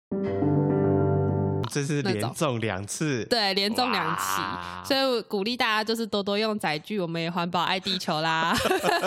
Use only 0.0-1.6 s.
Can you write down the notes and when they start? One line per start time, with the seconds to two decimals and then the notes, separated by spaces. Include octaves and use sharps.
0.11 G3
0.27 G2
0.42 D3
0.56 G2
0.70 G3
0.84 G2
1.00 D3
1.14 G2
1.29 G3